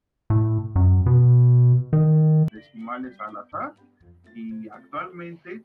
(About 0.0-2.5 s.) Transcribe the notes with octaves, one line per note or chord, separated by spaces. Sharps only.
A2
F#2
B2
D#3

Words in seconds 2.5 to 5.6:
decimales al azar y actualmente